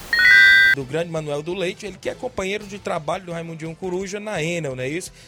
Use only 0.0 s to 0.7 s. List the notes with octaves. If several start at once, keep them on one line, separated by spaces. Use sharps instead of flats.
A#6
F#6
B6
G6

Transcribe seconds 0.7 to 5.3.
do grande Manuel do Leite, ele que é companheiro de trabalho do Raimundinho Coruja na Enel, não é isso?